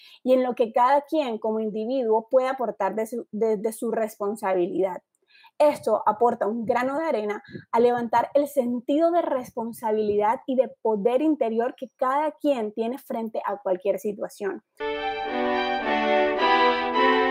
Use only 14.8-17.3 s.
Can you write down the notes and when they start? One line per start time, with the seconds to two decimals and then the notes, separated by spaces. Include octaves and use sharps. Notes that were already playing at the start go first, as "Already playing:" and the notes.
Already playing: D4 A4
14.98 G5
15.26 B3 D4 F#4
15.53 G5
15.81 A3 D4 F#4
16.37 B3 E4 G4 B5
16.94 C4 F#4 A4 B5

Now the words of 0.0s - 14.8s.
y en lo que cada quien como individuo puede aportar de su responsabilidad. Esto aporta un grano de arena a levantar el sentido de responsabilidad y de poder interior que cada quien tiene frente a cualquier situación,